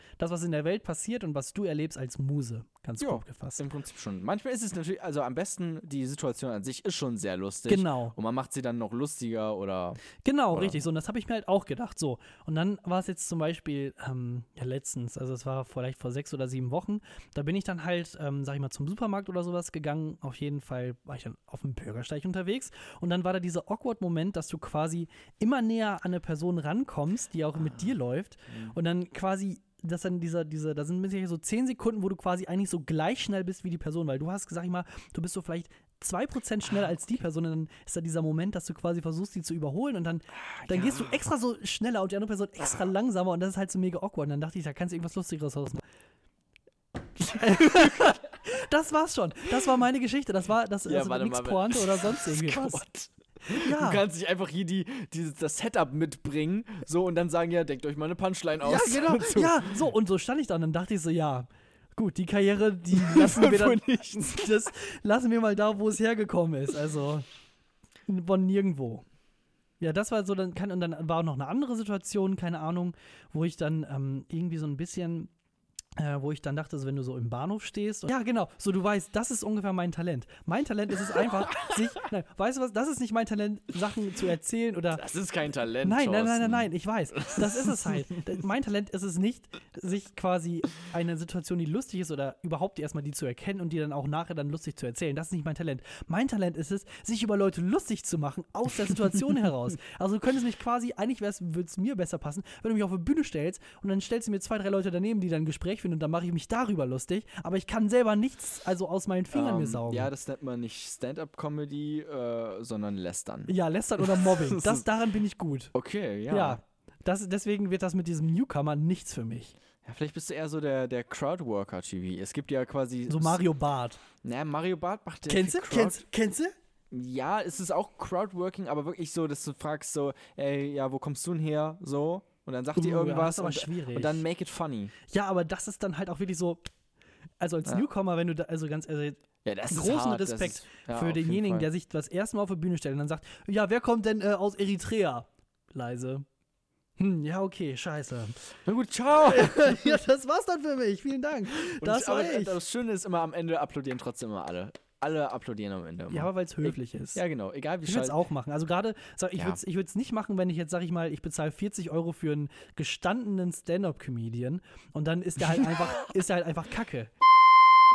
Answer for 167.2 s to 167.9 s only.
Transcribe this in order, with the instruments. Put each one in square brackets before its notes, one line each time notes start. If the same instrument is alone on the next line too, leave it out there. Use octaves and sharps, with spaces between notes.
[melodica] C6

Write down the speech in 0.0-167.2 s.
Das, was in der Welt passiert und was du erlebst als Muse. Ganz Ja, grob gefasst. Im Prinzip schon. Manchmal ist es natürlich, also am besten, die Situation an sich ist schon sehr lustig. Genau. Und man macht sie dann noch lustiger oder. Genau, Oder? richtig. So, und das habe ich mir halt auch gedacht. So. Und dann war es jetzt zum Beispiel, ähm, ja, letztens, also es war vielleicht vor sechs oder sieben Wochen, da bin ich dann halt, ähm, sag ich mal, zum Supermarkt oder sowas gegangen. Auf jeden Fall war ich dann auf dem Bürgersteig unterwegs. Und dann war da dieser awkward Moment, dass du quasi immer näher an eine Person rankommst, die auch mit dir läuft. Und dann quasi dass dann dieser, dieser, da sind sicher so zehn Sekunden, wo du quasi eigentlich so gleich schnell bist wie die Person, weil du hast, sag ich mal, du bist so vielleicht 2% schneller als die Person und dann ist da dieser Moment, dass du quasi versuchst, die zu überholen und dann, dann gehst du extra so schneller und die andere Person extra langsamer und das ist halt so mega awkward. Und dann dachte ich, da kannst du irgendwas Lustigeres raus. das war's schon. Das war meine Geschichte. Das war das Ja, also mal, Pointe oder sonst irgendwie was. Gott. Ja. Du kannst nicht einfach hier die, dieses, das Setup mitbringen, so und dann sagen, ja, denkt euch mal eine Punchline aus. Ja, genau. So. Ja, so, und so stand ich da und dann dachte ich so, ja, gut, die Karriere, die lassen wir dann, das lassen wir mal da, wo es hergekommen ist. Also von nirgendwo. Ja, das war so, dann kann, und dann war auch noch eine andere Situation, keine Ahnung, wo ich dann ähm, irgendwie so ein bisschen, äh, wo ich dann dachte, so, wenn du so im Bahnhof stehst. Und, ja, genau, so du weißt, das ist ungefähr mein Talent. Mein Talent ist es einfach, sich, nein, weißt du was, das ist nicht mein Talent, Sachen zu erzählen oder Das ist kein Talent. Nein, nein, nein, nein, nein, ich weiß. Das ist es halt. mein Talent ist es nicht, sich quasi eine Situation, die lustig ist oder überhaupt erstmal die zu erkennen und die dann auch nachher dann lustig zu erzählen. Das ist nicht mein Talent. Mein Talent ist es, sich über Leute lustig zu machen aus der Situation heraus. Also du könntest mich quasi, eigentlich würde es mir besser passen, wenn du mich auf eine Bühne stellst und dann stellst du mir zwei, drei Leute daneben, die dann ein Gespräch führen und dann mache ich mich darüber lustig, aber ich kann selber nichts also aus meinen Fingern mir Ähm, saugen. ja, das nennt man nicht Stand-up-Comedy, äh, sondern Lästern. ja, lästern oder Mobbing. Das daran bin ich gut. Okay, ja. Ja. Das, deswegen wird das mit diesem Newcomer nichts für mich. Ja, vielleicht bist du eher so der, der Crowdworker, Chibi. Es gibt ja quasi. So Mario Barth. Naja, Mario Barth macht der Kennst du? Kennst du? Ja, es ist auch Crowdworking, aber wirklich so, dass du fragst so, ey, ja, wo kommst du denn her? So. Und dann sagt Uh, die ja, das irgendwas ist aber und, schwierig. und dann make it funny. Ja, aber das ist dann halt auch wirklich so. Also als Ja. Newcomer, wenn du da, also ganz, also Ja, das ist großen hart, das Respekt ist- ja, für denjenigen, der sich das erste Mal auf die Bühne stellt und dann sagt, ja, wer kommt denn äh, aus Eritrea? Leise. Hm, ja, okay, scheiße. Na gut, ciao. ja, das war's dann für mich. Vielen Dank. Und das war aber ich. Das Schöne ist immer am Ende applaudieren trotzdem immer alle. Alle applaudieren am Ende. Immer. Ja, aber weil es höflich ist. ja, genau. Egal wie Ich würde es auch machen. Also gerade, ich Ja. würde es ich nicht machen, wenn ich jetzt, sag ich mal, ich bezahle 40 Euro für einen gestandenen Stand-Up-Comedian und dann ist der halt einfach, ist der halt einfach Kacke.